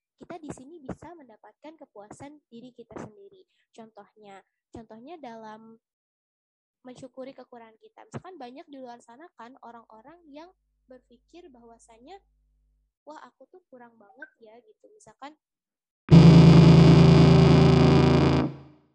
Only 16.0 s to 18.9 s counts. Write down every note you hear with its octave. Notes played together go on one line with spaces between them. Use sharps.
E2 C#3 E3 F3